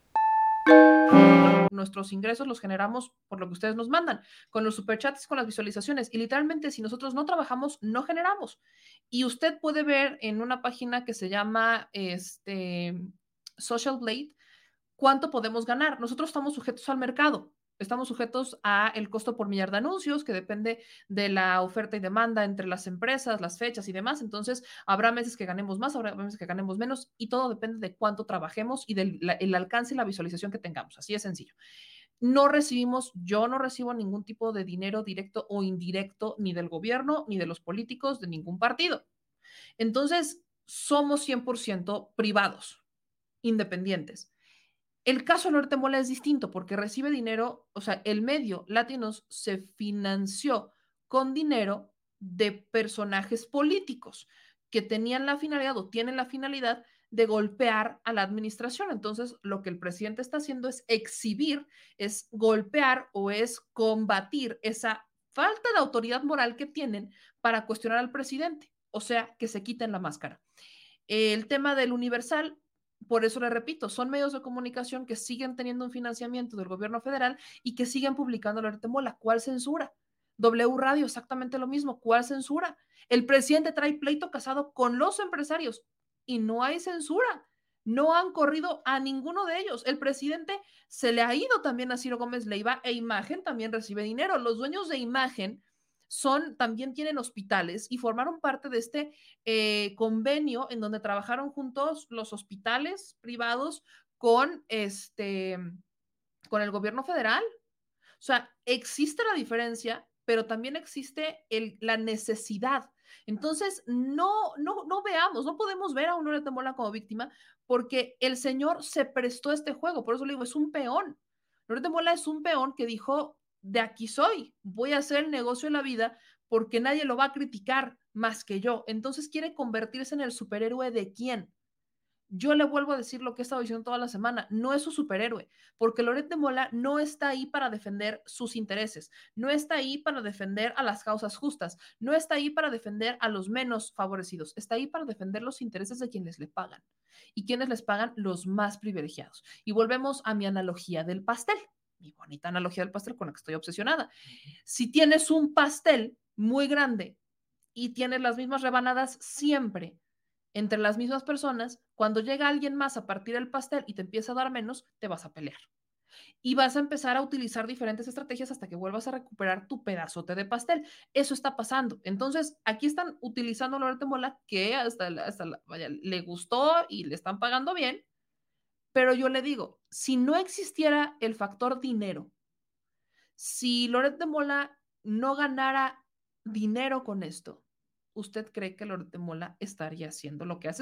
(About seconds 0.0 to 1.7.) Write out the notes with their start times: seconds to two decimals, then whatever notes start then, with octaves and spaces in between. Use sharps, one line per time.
0.16 A5
0.67 D#4 B4 D#5 G#5 G6
1.09 F3 G3 C#4 D6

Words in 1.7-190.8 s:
Nuestros ingresos los generamos por lo que ustedes nos mandan, con los superchats, con las visualizaciones. Y literalmente, si nosotros no trabajamos, no generamos. Y usted puede ver en una página que se llama este, Social Blade cuánto podemos ganar. Nosotros estamos sujetos al mercado estamos sujetos a el costo por millar de anuncios, que depende de la oferta y demanda entre las empresas, las fechas y demás. Entonces, habrá meses que ganemos más, habrá meses que ganemos menos, y todo depende de cuánto trabajemos y del el alcance y la visualización que tengamos. Así de sencillo. No recibimos, yo no recibo ningún tipo de dinero directo o indirecto, ni del gobierno, ni de los políticos, de ningún partido. Entonces, somos 100% privados, independientes. El caso de Norte Mola es distinto porque recibe dinero, o sea, el medio Latinos se financió con dinero de personajes políticos que tenían la finalidad o tienen la finalidad de golpear a la administración. Entonces, lo que el presidente está haciendo es exhibir, es golpear o es combatir esa falta de autoridad moral que tienen para cuestionar al presidente, o sea, que se quiten la máscara. El tema del universal, por eso le repito, son medios de comunicación que siguen teniendo un financiamiento del gobierno federal y que siguen publicando la Mola. ¿Cuál censura? W Radio, exactamente lo mismo. ¿Cuál censura? El presidente trae pleito casado con los empresarios y no hay censura. No han corrido a ninguno de ellos. El presidente se le ha ido también a Ciro Gómez Leiva e Imagen también recibe dinero. Los dueños de Imagen son, también tienen hospitales y formaron parte de este eh, convenio en donde trabajaron juntos los hospitales privados con este, con el gobierno federal. O sea, existe la diferencia, pero también existe el, la necesidad. Entonces, no, no, no veamos, no podemos ver a un Loret de Mola como víctima porque el señor se prestó a este juego. Por eso le digo, es un peón. Loret de Mola es un peón que dijo, de aquí soy, voy a hacer el negocio de la vida porque nadie lo va a criticar más que yo. Entonces quiere convertirse en el superhéroe de quién. Yo le vuelvo a decir lo que he estado diciendo toda la semana, no es su superhéroe, porque Loret de Mola no está ahí para defender sus intereses, no está ahí para defender a las causas justas, no está ahí para defender a los menos favorecidos, está ahí para defender los intereses de quienes le pagan. ¿Y quienes les pagan? Los más privilegiados. Y volvemos a mi analogía del pastel mi bonita analogía del pastel con la que estoy obsesionada. Si tienes un pastel muy grande y tienes las mismas rebanadas siempre entre las mismas personas, cuando llega alguien más a partir del pastel y te empieza a dar menos, te vas a pelear. Y vas a empezar a utilizar diferentes estrategias hasta que vuelvas a recuperar tu pedazote de pastel. Eso está pasando. Entonces, aquí están utilizando a Lorete Mola, que hasta, hasta le gustó y le están pagando bien, pero yo le digo, si no existiera el factor dinero, si Loret de Mola no ganara dinero con esto, ¿usted cree que Loret de Mola estaría haciendo lo que hace?